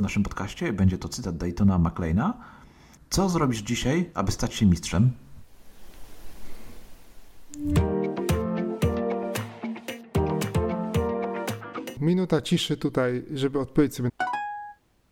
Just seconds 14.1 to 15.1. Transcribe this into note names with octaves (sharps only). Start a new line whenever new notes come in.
F#5
B5
G#5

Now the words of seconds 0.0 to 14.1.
w naszym podcaście. Będzie to cytat Daytona McLeana. Co zrobisz dzisiaj, aby stać się mistrzem? Minuta ciszy tutaj, żeby odpowiedzieć sobie